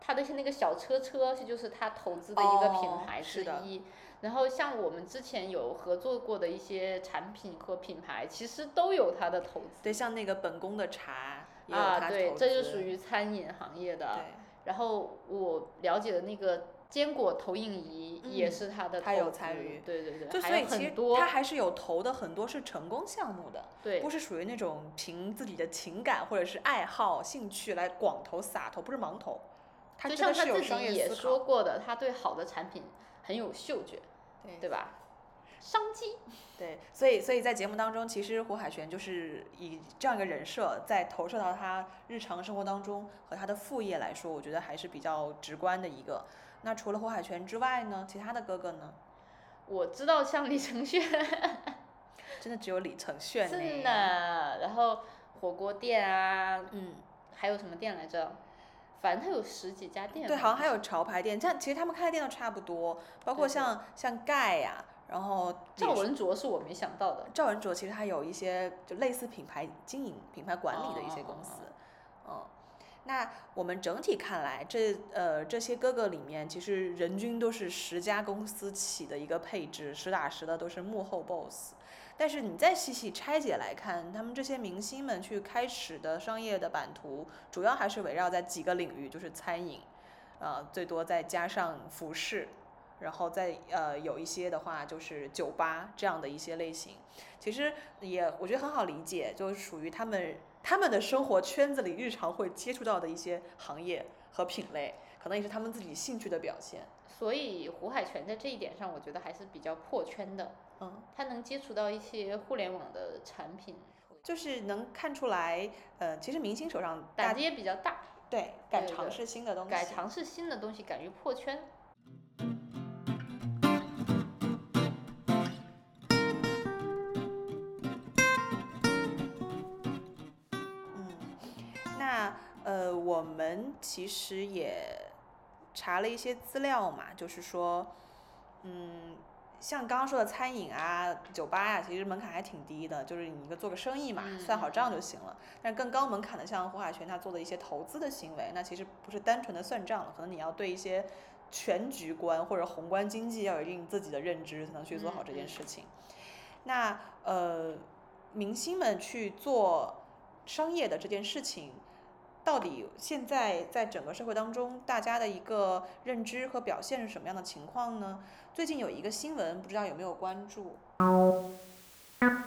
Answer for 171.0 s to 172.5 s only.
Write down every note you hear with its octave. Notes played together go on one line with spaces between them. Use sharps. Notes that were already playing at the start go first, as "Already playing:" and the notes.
Already playing: F#3
B3